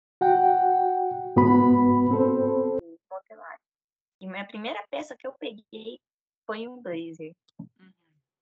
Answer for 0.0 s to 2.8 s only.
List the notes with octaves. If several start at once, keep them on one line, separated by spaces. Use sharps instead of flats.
F#4 F#5 G5
G#2 B3 F#4 B4 B5
C4 A4 C5